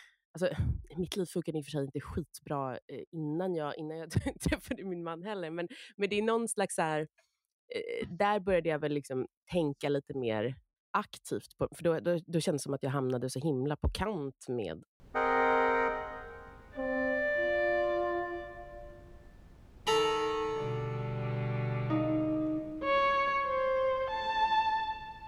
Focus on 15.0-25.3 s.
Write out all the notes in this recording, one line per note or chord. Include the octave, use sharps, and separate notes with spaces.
C4 G#4 A#4 D#5 F#5 G5
C4 D5
F4
D#3 A4 A#5 B5
B2 D3 G3
D#4
C#5
C5
A5